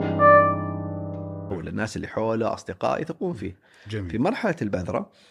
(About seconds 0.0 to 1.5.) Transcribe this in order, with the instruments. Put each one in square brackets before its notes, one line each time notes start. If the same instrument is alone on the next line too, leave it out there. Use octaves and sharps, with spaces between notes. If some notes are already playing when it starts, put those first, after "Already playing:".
Already playing: [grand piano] G2 E3 G#3 C4 D#4
[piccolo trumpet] D5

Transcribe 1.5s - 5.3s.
ولا الناس اللي حوله أصدقاء يثقون فيه. في جميل مرحلة البذرة